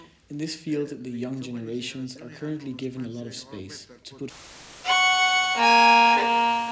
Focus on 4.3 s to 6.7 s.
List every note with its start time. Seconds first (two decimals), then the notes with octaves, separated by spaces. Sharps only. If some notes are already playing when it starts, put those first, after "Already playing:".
4.85 F#5 C#6
5.57 A#3 G#5
6.18 A#3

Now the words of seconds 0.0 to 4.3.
in this field, the young generations are currently given a lot of space to put